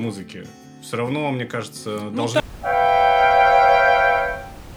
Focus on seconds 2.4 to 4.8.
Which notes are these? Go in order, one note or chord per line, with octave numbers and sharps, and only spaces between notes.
B4 C#5 E5 F5 G5